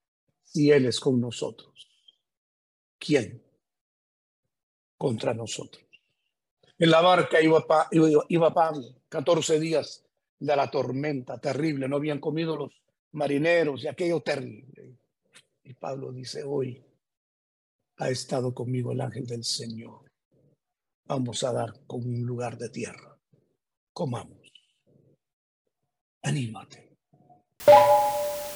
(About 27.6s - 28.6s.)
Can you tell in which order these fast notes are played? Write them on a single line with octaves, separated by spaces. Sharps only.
D5 G#5 B5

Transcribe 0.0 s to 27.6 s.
Si Él es con nosotros, ¿quién contra nosotros? En la barca iba, iba, iba Pablo, 14 días de la tormenta terrible, no habían comido los marineros y aquello terrible. Y Pablo dice, hoy ha estado conmigo el ángel del Señor. Vamos a dar con un lugar de tierra. Comamos. Anímate.